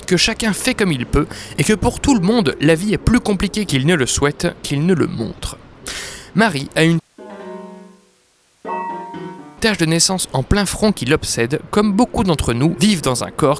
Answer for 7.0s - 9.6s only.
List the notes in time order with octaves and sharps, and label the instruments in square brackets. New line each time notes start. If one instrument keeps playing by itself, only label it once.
[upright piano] G#3 [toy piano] D#4 F#4 B4
[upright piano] G3
F#3 G#3
[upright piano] F#3 G#3 [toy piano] A4 C5 F5 A#5 C#6
[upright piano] F3 G3
E3 F#3
D3